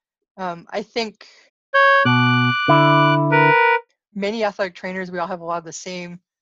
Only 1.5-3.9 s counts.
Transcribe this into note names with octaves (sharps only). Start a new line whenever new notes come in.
C#5 G6
B2 D6 F#6
D3 E4
A#4 B4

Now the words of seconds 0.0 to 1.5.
Um, I think